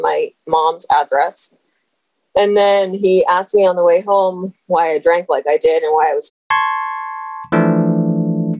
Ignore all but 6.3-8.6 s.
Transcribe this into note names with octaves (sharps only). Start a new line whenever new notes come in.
A5 C6 C#6 G#6
E3 F3 A3 D4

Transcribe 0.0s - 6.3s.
my mom's address. And then he asked me on the way home why I drank like I did and why I was